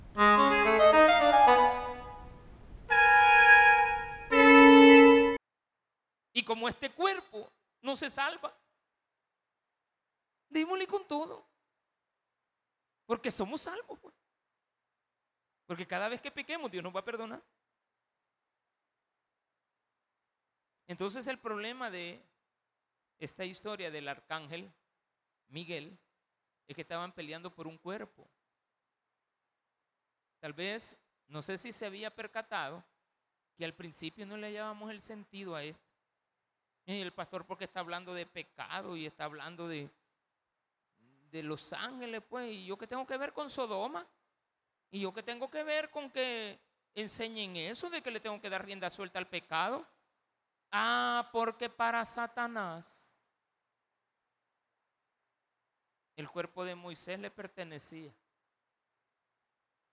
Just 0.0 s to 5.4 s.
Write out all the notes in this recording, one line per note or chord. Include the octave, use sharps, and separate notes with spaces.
G#3
C#4
G#4
A3
D#5
D#4
F5
D4
G#5
B3
A#4 B4 G#5
C#4 A4 A#4 B5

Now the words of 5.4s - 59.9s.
Y como este cuerpo no se salva, démosle con todo. Porque somos salvos. Pues. Porque cada vez que pequemos, Dios nos va a perdonar. Entonces el problema de esta historia del arcángel Miguel es que estaban peleando por un cuerpo. Tal vez, no sé si se había percatado que al principio no le hallábamos el sentido a esto. Y el pastor porque está hablando de pecado y está hablando de, de los ángeles, pues, y yo que tengo que ver con Sodoma, y yo que tengo que ver con que enseñen eso, de que le tengo que dar rienda suelta al pecado. Ah, porque para Satanás el cuerpo de Moisés le pertenecía.